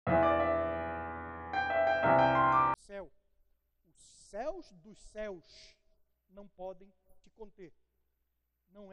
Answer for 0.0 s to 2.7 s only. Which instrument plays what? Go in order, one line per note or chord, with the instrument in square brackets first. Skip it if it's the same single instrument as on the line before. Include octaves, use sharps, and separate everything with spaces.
[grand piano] E2 E3 E5
D5
E5
G5
E5
G5
C2 C3 E3 E5
G5
C6
D6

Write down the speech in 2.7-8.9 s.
céu, os céus dos céus não podem te conter. Não